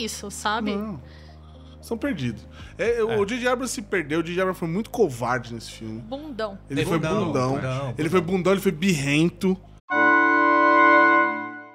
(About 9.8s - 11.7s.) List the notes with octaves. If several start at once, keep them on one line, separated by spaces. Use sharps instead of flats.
A2 D4 F#5 B5 C6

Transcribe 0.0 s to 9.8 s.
isso, sabe? Não. São perdidos. É, O J.J. Abrams se perdeu. O J.J. Abrams foi muito covarde nesse filme. Bundão. Ele É foi bundão, bundão. bundão, Ele foi bundão, ele foi birrento.